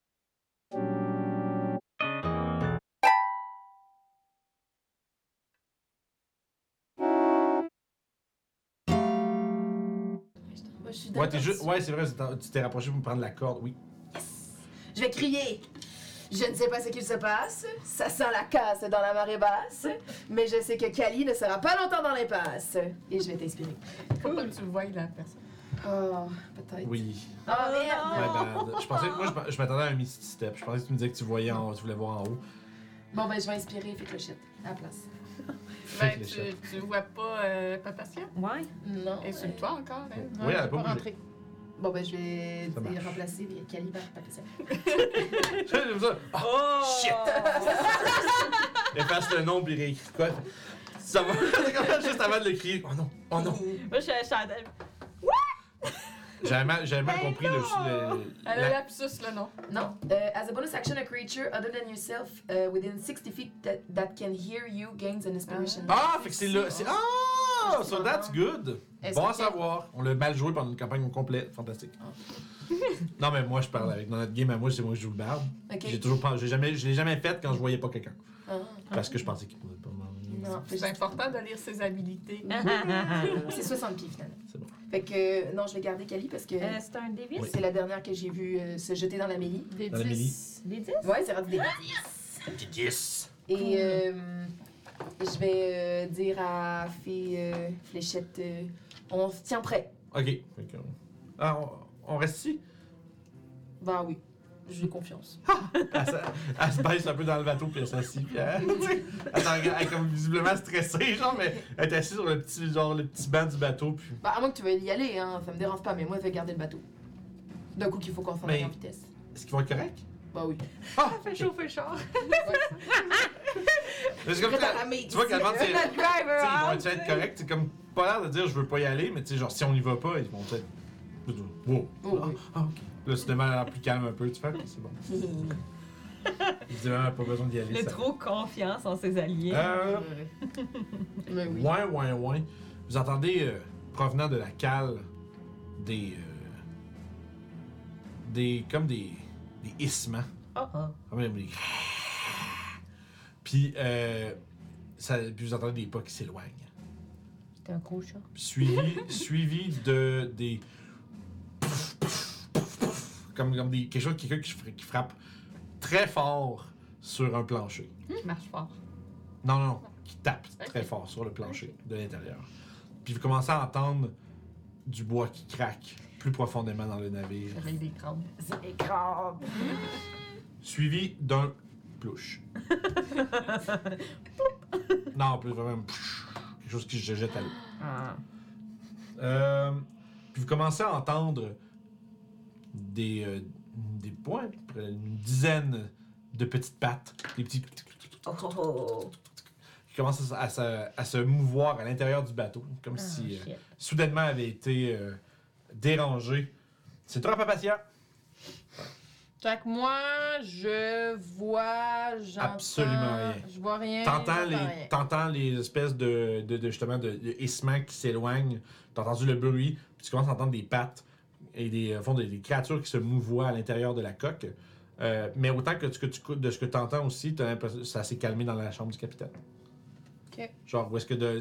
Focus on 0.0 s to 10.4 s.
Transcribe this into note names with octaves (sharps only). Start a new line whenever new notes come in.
A#2 F#3 G3 C#4 D4 G4
C#3 D4 D#5
E2 E3 A#3 C4 D#5
B1 F#6 A6
G5 A5 B5
C#4 D#4 E4 F#4
F#3 G3 A3 F5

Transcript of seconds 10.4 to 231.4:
Je suis Ouais, t'es d'accord. juste. Ouais, c'est vrai, c'est tu t'es rapproché pour me prendre la corde, oui. Je vais crier. Je ne sais pas ce qu'il se passe. Ça sent la casse dans la marée basse. Mais je sais que Kali ne sera pas longtemps dans l'impasse. Et je vais t'inspirer. Faut pas que tu vois la personne? Oh, peut-être. Oui. Oh, merde. Ouais, je pensais, moi, je, je m'attendais à un Misty Step. Je pensais que tu me disais que tu voyais en haut, tu voulais voir en haut. Bon, ben, je vais inspirer Fait Clochette à la place. Ben, tu, tu vois pas euh, Papacia? Ouais. Non. Et sur toi encore, hein? Oui, elle a j'ai pas. Bon, ben, je vais remplacer les Kali par. J'aime ça. Oh! Shit! Efface le nom, puis il réécrit quoi? Ça va. Juste avant de le crier. Oh non, oh non. Moi, je suis Chantal. J'avais mal, j'avais mal compris le. le- Elle a la- lapsus, le nom. Non. Euh, as a bonus action, a creature other than yourself uh, within 60 feet that, that can hear you gains an inspiration. Ah, fait que c'est le. c'est- Ah! So that's good! Est-ce Bon à que- savoir. On l'a mal joué pendant une campagne complète. Fantastique. non, mais moi, je parle avec. Dans notre game à moi, c'est moi qui joue le barbe. Ok. J'ai toujours pas. J'ai jamais, je l'ai jamais fait quand je voyais pas quelqu'un. Ah. Parce que je pensais qu'il pouvait pas m'en Non, C'est important de lire ses habilités. c'est 60 pieds finalement. C'est bon. Fait que euh, non, je vais garder Kali parce que Euh, c'est un D10? c'est la dernière que j'ai vue euh, se jeter dans la mêlée. Des Dans la 10. Des 10? Ouais, c'est rendu des 10. Petit 10. Et euh, je vais euh, dire à Fée euh, Fléchette, euh, on se tient prêt. Ok. Fait que, ah, on, on reste ici? Bah oui, j'ai confiance. Elle, se- elle se baisse un peu dans le bateau, puis elle s'assit, puis elle, tu sais, elle, s'en- elle est comme visiblement stressée, genre, mais elle est assise sur le petit, genre, le petit banc du bateau, puis. Bah à moins que tu veuilles y aller, hein, ça me dérange pas, mais moi je vais garder le bateau. D'un coup qu'il faut qu'on s'en Mais- aille en vitesse. Est-ce qu'ils vont être corrects? Bah oui. Ah! Fait chauffer le char. C'est comme ça- tu vois c'est. Tu sais, driver, ils vont être, être corrects, c'est comme pas l'air de dire je veux pas y aller, mais tu sais, genre, si on y va pas, ils vont être. Wow! Oh, ah, oui. ah, ok. Là, c'est demain, elle a l'air plus calme un peu, tu fais, ok, c'est bon. Évidemment, pas besoin d'y aller. Il a ça. trop confiance en ses alliés. Euh, Mais oui. Ouin, ouin, ouin. Vous entendez, euh, provenant de la cale, des. euh, des. comme des. Des hissements. Oh, oh. Comme même des. Puis, euh, ça, puis vous entendez des pas qui s'éloignent. T'es un gros chat. Suivi, suivi de des. Comme, comme des, quelque chose, quelqu'un qui, fra- qui frappe très fort sur un plancher. Marche fort. Non, non, non, qui tape très fort sur le plancher de l'intérieur. Puis vous commencez à entendre du bois qui craque plus profondément dans le navire, Avec des. C'est des suivi d'un plouche. non, plus vraiment plouche. quelque chose qui se jette à l'eau. Ah. Euh, puis vous commencez à entendre des, euh, des points, une dizaine de petites pattes, des petits Oh, qui commencent à, à se- à se mouvoir à l'intérieur du bateau, comme Ah, si euh, soudainement avait été euh, dérangé. C'est toi, Papatia? Fait que moi, je vois, j'entends... Absolument rien. Je vois rien. T'entends les, rien. t'entends les espèces de, de, de- justement de, de hissements qui s'éloignent. T'as entendu le bruit, puis tu commences à entendre des pattes et des, au fond, des, des créatures qui se mouvoient à l'intérieur de la coque. Euh, mais autant que, ce que tu, de ce que tu entends aussi, t'as l'impression que ça s'est calmé dans la chambre du capitaine. Ok. Genre, où est-ce que de.